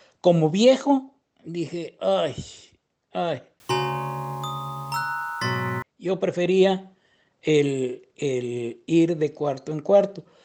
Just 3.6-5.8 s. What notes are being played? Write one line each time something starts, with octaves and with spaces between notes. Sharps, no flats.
D2 C#3 F#4 G#5 A#5 C6
D#6
A#5 E6 F#6
G#2 B2 F#3 C6 A6 B6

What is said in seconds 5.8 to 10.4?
yo prefería el, ir de cuarto en cuarto.